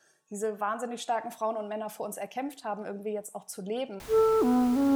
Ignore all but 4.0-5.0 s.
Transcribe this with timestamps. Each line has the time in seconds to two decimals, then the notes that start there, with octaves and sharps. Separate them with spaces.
4.09 A4
4.42 B3
4.76 C#4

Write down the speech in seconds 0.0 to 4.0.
diese wahnsinnig starken Frauen und Männer vor uns erkämpft haben, irgendwie jetzt auch zu leben